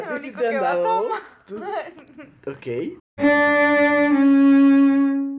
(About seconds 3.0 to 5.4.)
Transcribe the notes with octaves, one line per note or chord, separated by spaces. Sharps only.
D4
C#4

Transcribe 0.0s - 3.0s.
ti sí te han dado? Tú- Ok.